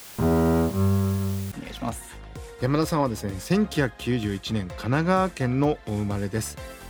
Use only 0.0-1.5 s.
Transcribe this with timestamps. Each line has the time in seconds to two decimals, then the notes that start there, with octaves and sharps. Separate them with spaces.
0.18 E2
0.73 G2